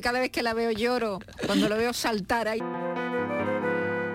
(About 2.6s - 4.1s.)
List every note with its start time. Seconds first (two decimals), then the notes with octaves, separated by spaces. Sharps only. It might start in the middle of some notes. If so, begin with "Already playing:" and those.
Already playing: F3 B3
2.74 F3
2.80 C5
2.96 B3 B4
3.12 B4
3.18 G#2
3.28 D5
3.39 G#2
3.45 C5
3.62 F3 B4
3.83 G#2